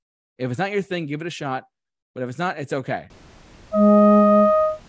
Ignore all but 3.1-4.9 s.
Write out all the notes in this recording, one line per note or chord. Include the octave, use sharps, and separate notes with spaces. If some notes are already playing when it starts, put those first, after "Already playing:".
G#3 D#5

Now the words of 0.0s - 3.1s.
if it's not your thing, give it a shot. But if it's not, it's okay.